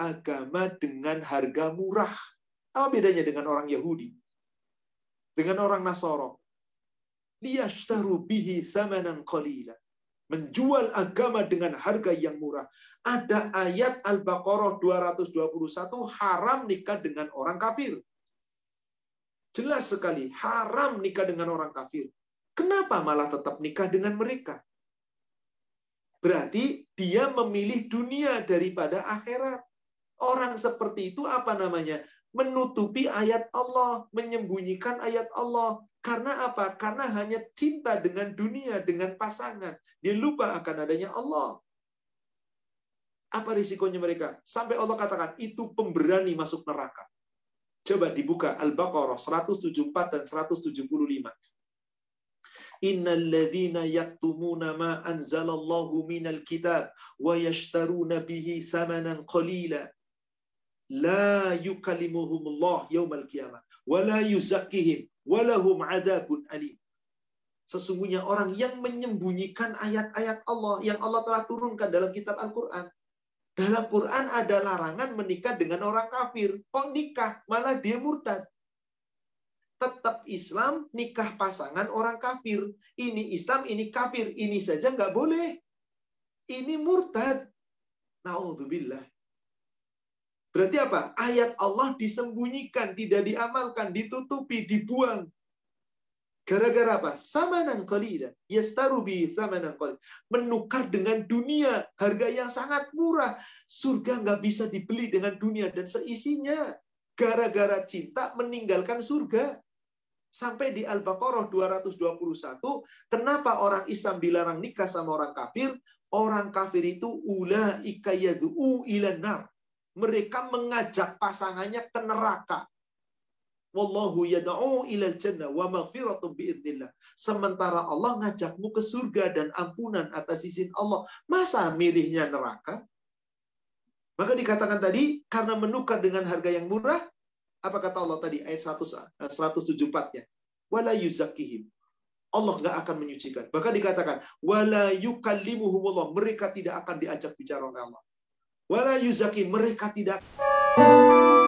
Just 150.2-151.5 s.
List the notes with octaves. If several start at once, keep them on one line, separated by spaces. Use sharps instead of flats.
C#5 D5 G#5
B3 D4 A5
E4 D6